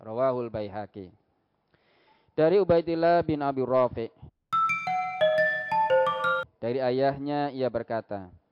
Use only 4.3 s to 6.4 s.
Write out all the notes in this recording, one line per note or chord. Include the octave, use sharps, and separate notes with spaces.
E6
D7
F#5
D#5
A6
A5
C5
D6
F6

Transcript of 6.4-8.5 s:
dari ayahnya ia berkata